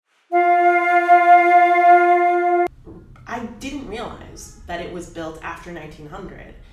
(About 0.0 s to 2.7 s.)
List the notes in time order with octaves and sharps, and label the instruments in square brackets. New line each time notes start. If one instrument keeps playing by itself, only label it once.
[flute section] F4 F5